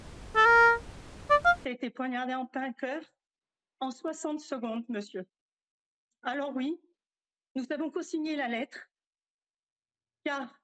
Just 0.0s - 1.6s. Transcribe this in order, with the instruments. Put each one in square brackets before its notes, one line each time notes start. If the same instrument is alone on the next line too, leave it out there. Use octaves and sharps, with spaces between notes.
[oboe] A4
A#4
D5
F5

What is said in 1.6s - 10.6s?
a été poignardé en plein cœur en 60 secondes, monsieur. Alors oui, nous avons co-signé la lettre, car